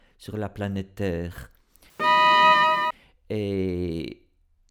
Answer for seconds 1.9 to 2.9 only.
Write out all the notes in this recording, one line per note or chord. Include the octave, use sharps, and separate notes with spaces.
D#5 B5